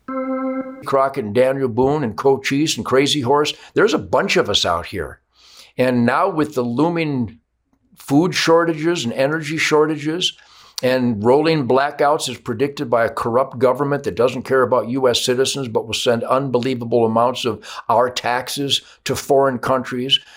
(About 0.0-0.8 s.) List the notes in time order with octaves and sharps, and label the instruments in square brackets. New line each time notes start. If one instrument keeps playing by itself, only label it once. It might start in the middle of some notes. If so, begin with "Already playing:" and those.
[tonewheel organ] C4